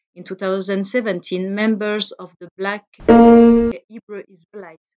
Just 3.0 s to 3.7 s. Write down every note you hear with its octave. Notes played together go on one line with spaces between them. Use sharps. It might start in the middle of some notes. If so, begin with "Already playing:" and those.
A#3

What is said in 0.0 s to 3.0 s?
in 2017, members of the Black